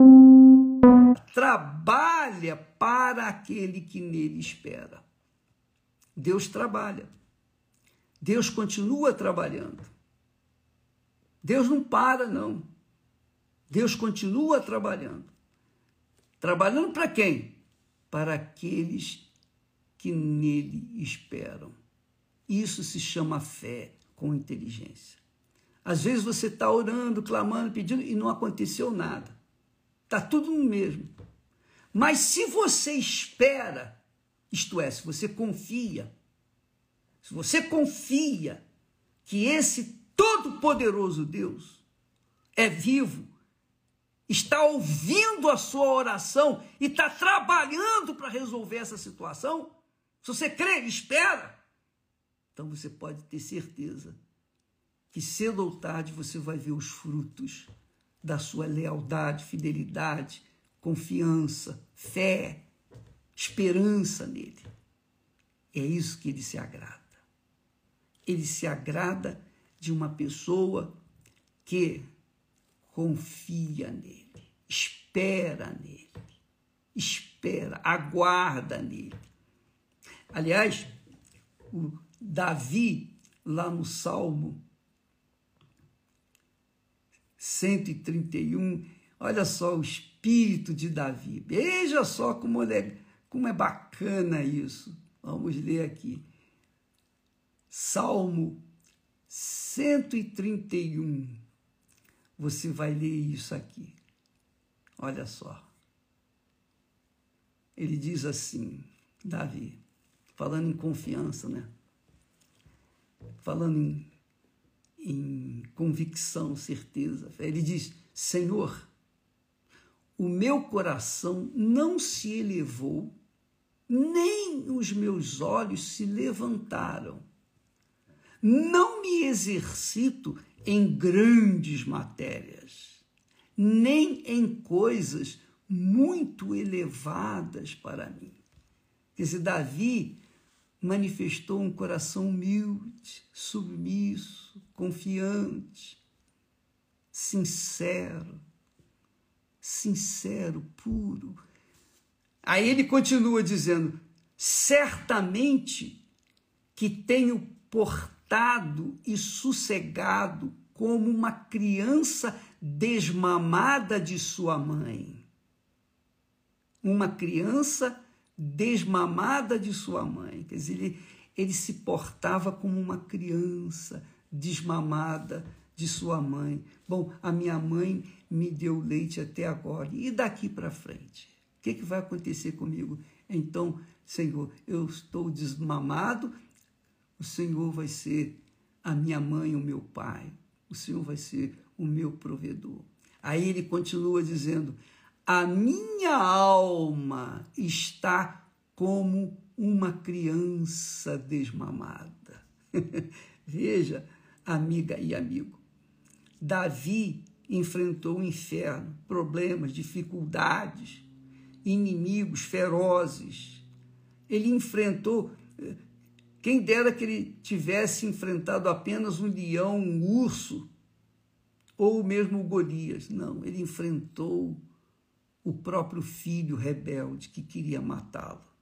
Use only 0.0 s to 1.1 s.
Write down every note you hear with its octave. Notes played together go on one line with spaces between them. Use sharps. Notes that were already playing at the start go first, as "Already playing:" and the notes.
Already playing: C4
B3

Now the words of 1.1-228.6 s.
trabalha para aquele que nele espera. Deus trabalha. Deus continua trabalhando. Deus não para, não. Deus continua trabalhando. Trabalhando para quem? Para aqueles que nele esperam. Isso se chama fé com inteligência. Às vezes você está orando, clamando, pedindo e não aconteceu nada. Está tudo no mesmo. Mas se você espera, isto é, se você confia, se você confia que esse todo-poderoso Deus é vivo, está ouvindo a sua oração e está trabalhando para resolver essa situação, se você crê, espera, então você pode ter certeza que cedo ou tarde você vai ver os frutos da sua lealdade, fidelidade, confiança, fé, esperança nele. É isso que ele se agrada. Ele se agrada de uma pessoa que confia nele, espera nele, espera, aguarda nele. Aliás, o Davi, lá no Salmo 131. Olha só o espírito de Davi. Veja só como é, como é bacana isso. Vamos ler aqui. Salmo 131. Você vai ler isso aqui. Olha só. Ele diz assim, Davi, falando em confiança, né? Falando em em convicção, certeza. Ele diz: Senhor, o meu coração não se elevou, nem os meus olhos se levantaram. Não me exercito em grandes matérias, nem em coisas muito elevadas para mim. Quer dizer, Davi manifestou um coração humilde, submisso, confiante, sincero, sincero, puro. Aí ele continua dizendo: certamente que tenho portado e sossegado como uma criança desmamada de sua mãe. Uma criança desmamada de sua mãe. Quer dizer, ele, ele se portava como uma criança desmamada de sua mãe. Bom, a minha mãe me deu leite até agora. E daqui para frente? O que, que vai acontecer comigo? Então, Senhor, eu estou desmamado, o Senhor vai ser a minha mãe, o meu pai, o Senhor vai ser o meu provedor. Aí ele continua dizendo: a minha alma está como uma criança desmamada. Veja, amiga e amigo, Davi enfrentou o inferno, problemas, dificuldades, inimigos ferozes. Ele enfrentou. Quem dera que ele tivesse enfrentado apenas um leão, um urso, ou mesmo o Golias. Não, ele enfrentou o próprio filho rebelde que queria matá-lo.